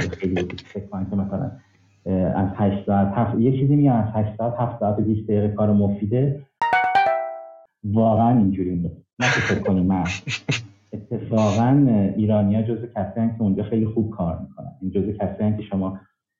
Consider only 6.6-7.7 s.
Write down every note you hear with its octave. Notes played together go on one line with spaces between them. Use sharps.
A#5
F#5
F#5
G5
E5